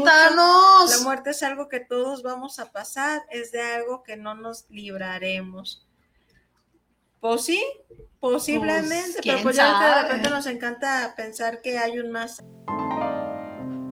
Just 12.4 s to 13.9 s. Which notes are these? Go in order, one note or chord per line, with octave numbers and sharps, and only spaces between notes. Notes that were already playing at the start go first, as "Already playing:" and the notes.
Already playing: C3 F3 A3
G2 D#3 A3 C4 A5 C6
A5 C6
G5 A#5
D#5
D5 F5
C3 G3 C4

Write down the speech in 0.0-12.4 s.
La muerte es algo que todos vamos a pasar, es de algo que no nos libraremos. Pues sí, posiblemente, Pues, pero ¿quién pues ya de repente nos encanta pensar que hay un más